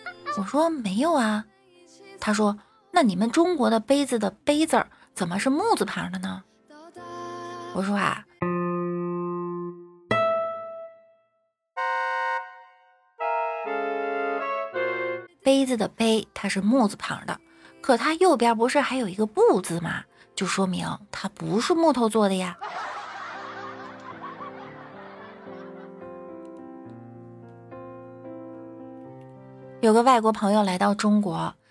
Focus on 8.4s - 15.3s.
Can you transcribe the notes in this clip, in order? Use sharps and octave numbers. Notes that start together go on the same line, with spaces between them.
F3
E5
C5 F#5 A#5
A#4 E5 F5 G#5 A#5
G#3 C#4 G#4 A4 F5
C#5 E5
A#2 F4 F#4 C5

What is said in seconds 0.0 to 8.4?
我说：“没有啊。”他说：“那你们中国的杯子的杯字怎么是木字旁的呢？”我说：“啊，